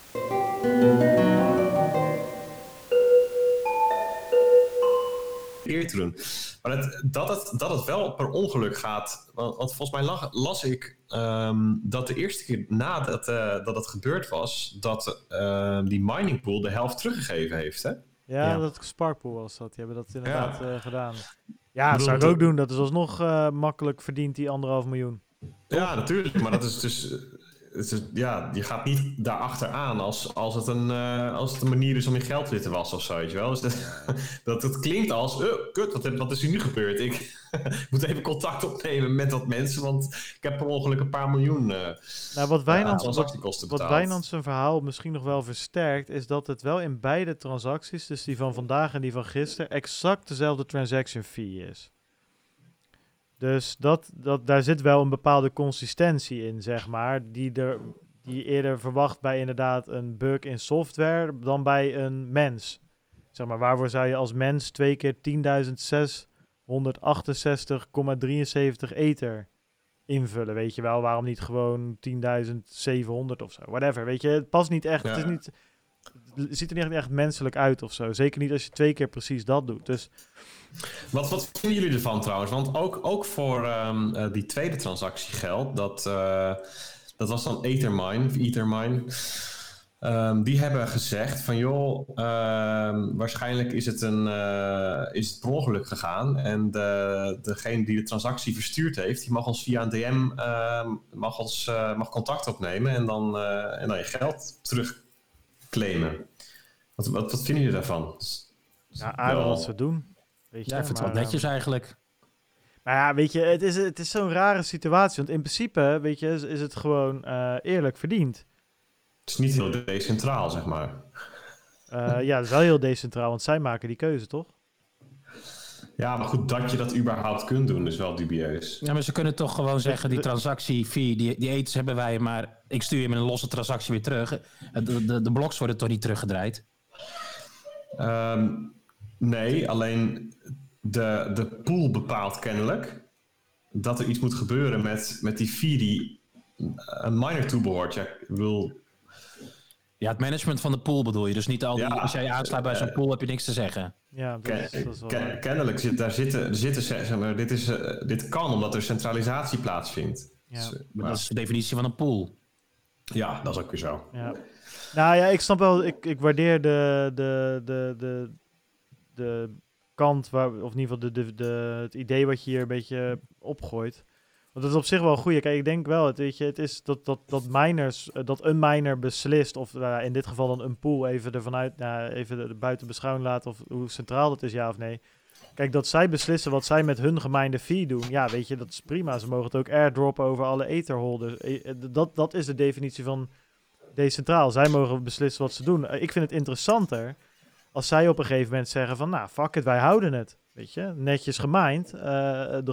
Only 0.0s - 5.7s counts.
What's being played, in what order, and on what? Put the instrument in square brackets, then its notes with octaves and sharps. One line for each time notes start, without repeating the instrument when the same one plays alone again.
[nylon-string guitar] C5
G4
B3
B2
D#4
F#3
F2
D5
D#3
C5
[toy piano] B4
A5
E5
B4
C6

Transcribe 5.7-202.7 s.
keer te doen. Maar het, dat, het, dat het wel per ongeluk gaat, want, want volgens mij lag- las ik ehm, dat de eerste keer nadat eh, dat het gebeurd was, dat eh, die mining pool de helft teruggegeven heeft, hè? Ja, Ja. dat Sparkpool was dat. Die hebben dat inderdaad Ja. eh, gedaan. Ja, dat zou ik het- ook doen. Dat is alsnog eh, makkelijk verdient die anderhalf miljoen. Ja, natuurlijk. Maar dat is dus. Eh, is, ja, je gaat niet daarachter als, als, het een, eh, als het een manier is om je geld weer te wassen of zo, weet je wel. Dus dat, dat het klinkt als, uh, kut, wat, wat is hier nu gebeurd? Ik moet even contact opnemen met dat mensen, want ik heb per ongeluk een paar miljoen eh Nou, wat Wijnand, wat, transactiekosten wat betaald. Wijnand zijn verhaal misschien nog wel versterkt, is dat het wel in beide transacties, dus die van vandaag en die van gisteren, exact dezelfde transaction fee is. Dus dat, dat, daar zit wel een bepaalde consistentie in, zeg maar, die, er, die je eerder verwacht bij inderdaad een bug in software dan bij een mens. Zeg maar, waarvoor zou je als mens twee keer 10.668,73 ether invullen, weet je wel? Waarom niet gewoon 10.700 of zo? Whatever, weet je? Het past niet echt, het, is niet, het ziet er niet echt menselijk uit of zo. Zeker niet als je twee keer precies dat doet. Dus Wat, wat vinden jullie ervan trouwens? Want ook, ook voor ehm, eh, die tweede transactie geldt dat, eh, dat was dan Ethermine, of Ethermine. Ehm, die hebben gezegd van joh, ehm, waarschijnlijk is het, een, eh, is het per ongeluk gegaan. En de, degene die de transactie verstuurd heeft, die mag ons via een DM mag ons, mag contact opnemen en dan, en dan je geld terugclaimen. Wat, wat, wat vinden jullie daarvan? ja, aardig wat ze doen. Weet je, ja, ik vind het wel netjes eigenlijk. Maar ja, weet je, het is, het is zo'n rare situatie. Want in principe, weet je, is, is het gewoon eh, eerlijk verdiend. Het is niet heel decentraal, zeg maar. Eh, ja, dat is wel heel decentraal, want zij maken die keuze, toch? Ja, maar goed, dat je dat überhaupt kunt doen is wel dubieus. Ja, maar ze kunnen toch gewoon zeggen, die transactiefee, die, die etens hebben wij, maar ik stuur je met een losse transactie weer terug. De, de, de bloks worden toch niet teruggedraaid? Ehm, nee, alleen de, de pool bepaalt kennelijk dat er iets moet gebeuren met, met die fee die een miner toebehoort. Ja, ik wil... Ja, het management van de pool bedoel je. Dus niet al die, Ja, als jij aansluit bij zo'n eh, pool heb je niks te zeggen. Ja, dat Ken- is, dat is wel ken- kennelijk zit daar zitten, er zitten zeg maar, dit, is, eh, dit kan omdat er centralisatie plaatsvindt. Ja. Dus, eh, Maar maar- dat is de definitie van een pool. ja, dat is ook weer zo. Ja. Nou ja, ik snap wel, ik, ik waardeer de, de, de, de, de kant, waar, of in ieder geval de, de, de, het idee wat je hier een beetje opgooit. Want dat is op zich wel goed. Kijk, ik denk wel, het, weet je, het is dat, dat, dat miners, eh, dat een miner beslist, of nou, in dit geval dan een pool, even ervan uit, nou, even er buiten beschouwing laten of hoe centraal dat is, ja of nee. Kijk, dat zij beslissen wat zij met hun gemijnde fee doen, ja, weet je, dat is prima. Ze mogen het ook airdroppen over alle etherholders. Eh, eh, Dat, dat is de definitie van decentraal. Zij mogen beslissen wat ze doen. Ik vind het interessanter als zij op een gegeven moment zeggen van, nou, fuck it, wij houden het. Weet je, netjes gemined, eh, de